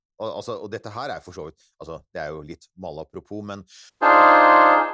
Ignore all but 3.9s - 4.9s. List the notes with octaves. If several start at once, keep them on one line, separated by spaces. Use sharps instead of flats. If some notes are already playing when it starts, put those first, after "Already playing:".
D4 D#4 F4 G#4 C5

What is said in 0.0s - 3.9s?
og, altså, og dette her er for så vidt altså, Det er jo litt malapropos, men